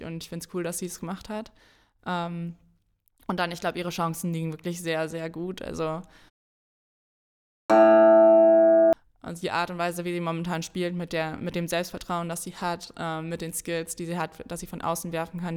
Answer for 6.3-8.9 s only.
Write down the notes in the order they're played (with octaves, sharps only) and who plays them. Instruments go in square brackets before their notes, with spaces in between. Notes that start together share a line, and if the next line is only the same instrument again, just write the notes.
[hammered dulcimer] A2